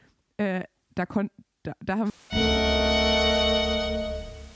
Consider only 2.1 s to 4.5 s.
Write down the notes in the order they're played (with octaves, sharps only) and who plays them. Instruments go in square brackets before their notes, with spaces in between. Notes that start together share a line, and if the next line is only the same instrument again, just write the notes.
[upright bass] D1 C#2 [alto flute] A3 [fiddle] A#4 F#5 [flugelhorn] D#5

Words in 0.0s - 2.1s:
äh, da, kon da, da, haben